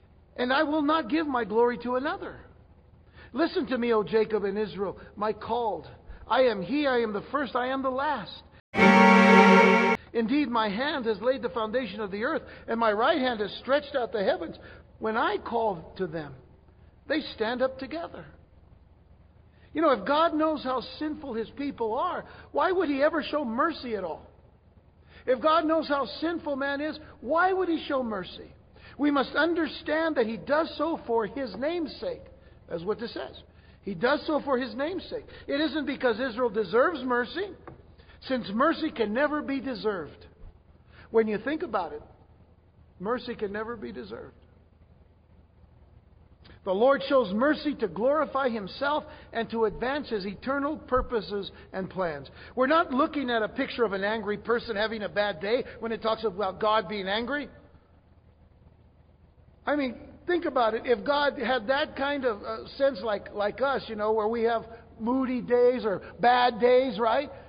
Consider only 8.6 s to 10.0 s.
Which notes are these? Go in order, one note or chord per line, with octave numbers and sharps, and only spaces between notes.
G3 A#3 G4 A4 A#4 C#5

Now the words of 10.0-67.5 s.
Indeed, my hand has laid the foundation of the earth, and my right hand has stretched out the heavens. When I call to them, they stand up together. You know, if God knows how sinful his people are, why would he ever show mercy at all? If God knows how sinful man is, why would he show mercy? We must understand that he does so for his name's sake. That's what this says. He does so for his name's sake. It isn't because Israel deserves mercy, since mercy can never be deserved. When you think about it, mercy can never be deserved. The Lord shows mercy to glorify Himself and to advance His eternal purposes and plans. We're not looking at a picture of an angry person having a bad day when it talks about God being angry. I mean, think about it. If God had that kind of uh, sense like, like us, you know, where we have moody days or bad days, right?